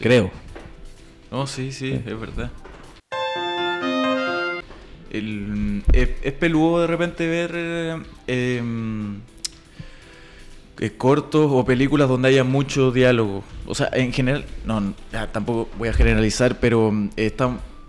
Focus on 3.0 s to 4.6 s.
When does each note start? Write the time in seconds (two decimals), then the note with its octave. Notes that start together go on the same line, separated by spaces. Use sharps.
3.12 C5 A5
3.36 F3
3.57 F4
3.81 C4 D#5
4.04 C5
4.16 F5
4.27 F3